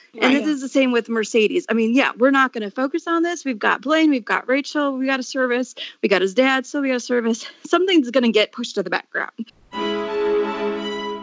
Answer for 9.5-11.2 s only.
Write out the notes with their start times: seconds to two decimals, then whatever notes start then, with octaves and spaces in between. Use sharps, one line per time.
9.73 G#3 C#4 E4 B5
10.07 A5
10.42 A5
10.77 B5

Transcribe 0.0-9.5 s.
And this is the same with Mercedes. I mean, yeah, we're not going to focus on this. We've got Blaine, we've got Rachel, we got a service, we got his dad, so we got a service. Something's going to get pushed to the background.